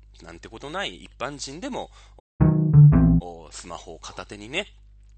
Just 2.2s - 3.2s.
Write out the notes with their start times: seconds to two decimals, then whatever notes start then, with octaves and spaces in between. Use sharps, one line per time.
2.41 D#3 F#3
2.74 D3
2.92 A#1 E3 B3 C4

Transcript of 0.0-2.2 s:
なんてことない一般人でも、